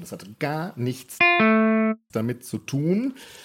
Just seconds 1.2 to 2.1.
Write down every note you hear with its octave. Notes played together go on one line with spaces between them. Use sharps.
F4
A3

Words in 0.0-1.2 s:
es hatte gar nichts